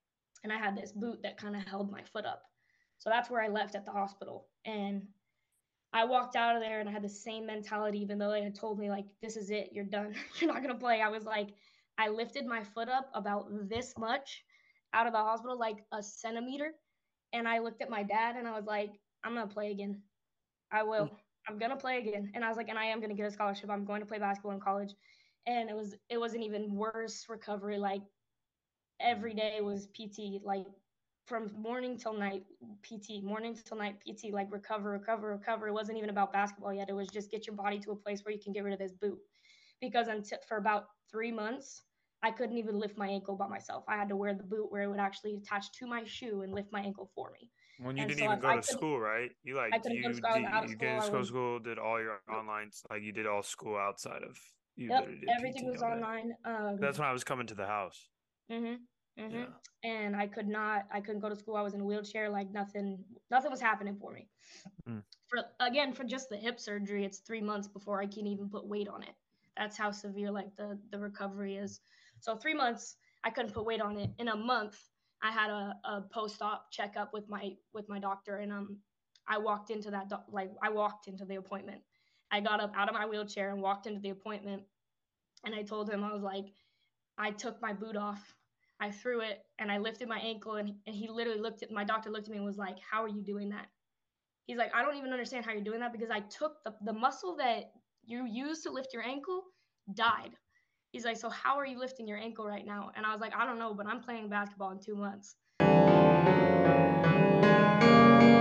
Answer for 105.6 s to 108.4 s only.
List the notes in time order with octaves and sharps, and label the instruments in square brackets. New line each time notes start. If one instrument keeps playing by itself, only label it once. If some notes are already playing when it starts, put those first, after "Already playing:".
Already playing: [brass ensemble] F2 D3 G3 [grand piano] E3
[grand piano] F3
[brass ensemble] F#2 D3 F3 A#3 C#4 [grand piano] F#3
[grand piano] E3
[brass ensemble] F2 D3 G3 [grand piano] E3
[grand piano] G#3
[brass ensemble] F#1 F#2 C#3 E3 G3 [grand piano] A#3
[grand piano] A#3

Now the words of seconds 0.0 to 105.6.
and I had this boot that kind of held my foot up. So that's where I left at the hospital. And I walked out of there and I had the same mentality, even though they had told me, like, this is it, you're done, you're not going to play. I was like, I lifted my foot up about this much out of the hospital, like a centimeter. And I looked at my dad and I was like, I'm going to play again. I will. I'm going to play again. And I was like, and I am going to get a scholarship. I'm going to play basketball in college. And it was, it was an even worse recovery. Like every day was PT, like from morning till night PT, morning till night PT, like recover, recover, recover. It wasn't even about basketball yet. It was just get your body to a place where you can get rid of this boot. Because until for about three months, I couldn't even lift my ankle by myself. I had to wear the boot where it would actually attach to my shoe and lift my ankle for me. When you And didn't so even go I to school, right? You like you did, you didn't go to school, did all your online like you did all school outside of you Yep, everything PT was online. Um, That's when I was coming to the house. Mhm. Mhm. Yeah. And I could not. I couldn't go to school. I was in a wheelchair. Like nothing. Nothing was happening for me. Mm. For again, for just the hip surgery, it's three months before I can even put weight on it. That's how severe like the the recovery is. So three months, I couldn't put weight on it. In a month, I had a, a post-op checkup with my with my doctor, and um, I walked into that doc- like I walked into the appointment. I got up out of my wheelchair and walked into the appointment, and I told him I was like, I took my boot off I threw it and I lifted my ankle and, and he literally looked at my doctor looked at me and was like, How are you doing that? He's like, I don't even understand how you're doing that because I took the, the muscle that you use to lift your ankle died. He's like, So how are you lifting your ankle right now? And I was like, I don't know, but I'm playing basketball in two months.